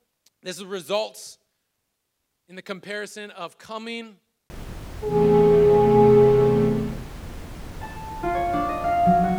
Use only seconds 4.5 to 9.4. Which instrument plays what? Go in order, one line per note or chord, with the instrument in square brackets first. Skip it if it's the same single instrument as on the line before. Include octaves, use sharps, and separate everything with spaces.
[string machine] E2 C3 A3 [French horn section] G#4
[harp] A5
F4
C#5
D4
D#5
F5
F#3
F#4